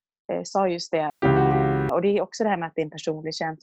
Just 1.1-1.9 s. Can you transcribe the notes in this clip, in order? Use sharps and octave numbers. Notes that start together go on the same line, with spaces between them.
C#2 C#3 E3 G4
F#4
G4